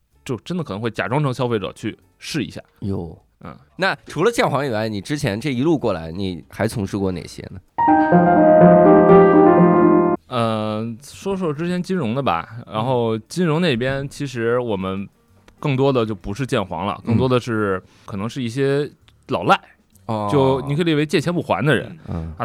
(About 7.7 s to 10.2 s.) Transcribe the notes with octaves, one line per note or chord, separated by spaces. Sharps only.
A#5
D#4 G5
F3 F5
F5
D#4 D#5
F3
D#4 G4
F3 G4
D#4 G4
F4
F3
F4
D#4